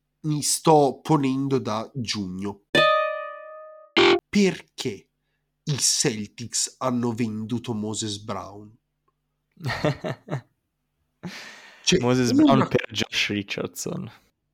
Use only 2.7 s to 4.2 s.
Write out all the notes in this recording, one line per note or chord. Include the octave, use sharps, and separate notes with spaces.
D5 D#5
F4 G4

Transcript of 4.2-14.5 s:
Perché i Celtics hanno venduto Moses Brown? Cioè, Moses una- Brown per Josh Richardson.